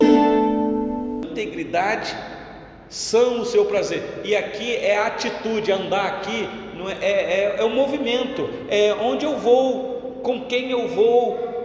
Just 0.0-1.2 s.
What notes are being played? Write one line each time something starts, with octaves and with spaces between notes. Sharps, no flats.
A3 B3 D4 A4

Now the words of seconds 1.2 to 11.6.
integridade são o seu prazer. E aqui é a atitude, andar aqui é, é, é, é o movimento, é onde eu vou, com quem eu vou,